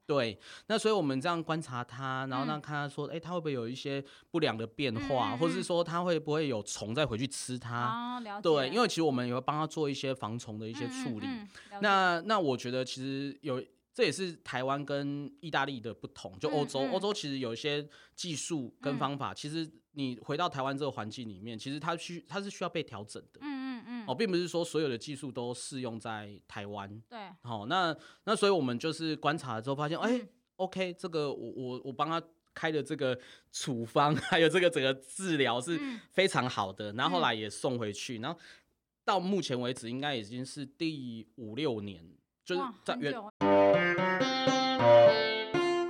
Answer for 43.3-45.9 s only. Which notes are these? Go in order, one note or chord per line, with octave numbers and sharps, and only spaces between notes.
G2
F3
F#3
C4
C4
A#2
A3
F4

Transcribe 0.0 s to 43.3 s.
对，那所以我们这样观察它，然后让看它说，哎、嗯，他会不会有一些不良的变化，嗯、或者是说它会不会有虫再回去吃它？哦、对，因为其实我们也会帮它做一些防虫的一些处理。那那我觉得其实有。这也是台湾跟意大利的不同，就欧洲，欧、嗯嗯、洲其实有一些技术跟方法，嗯、其实你回到台湾这个环境里面，其实它需它是需要被调整的。嗯嗯嗯。哦，并不是说所有的技术都适用在台湾。对。好、哦，那那所以我们就是观察了之后发现，哎、嗯、，OK，这个我我我帮他 开的这个处方， 还有这个整个治疗是非常好的，嗯、然后后来也送回去，然后到目前为止应该已经是第五六年。就是在原